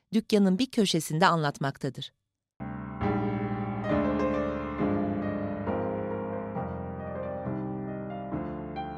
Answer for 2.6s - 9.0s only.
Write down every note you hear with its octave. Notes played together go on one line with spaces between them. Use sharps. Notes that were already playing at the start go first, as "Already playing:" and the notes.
Already playing: D2 C3 G3
A#1 G#2 G3
D#5
D2 D3 G#3 D4 D5
C5
C5
D5
G#1 G2 D3 F3 G#3
D#5
G#1 G#2 F3 G#3 C4 A#4
A#4
C5
F2 C3 G3 A#4
D#5
D5
C5
D5
C2 C3 D#3 G3
D#5
F5
D2 D3 F3
G5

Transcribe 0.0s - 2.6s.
dükkanın bir köşesinde anlatmaktadır.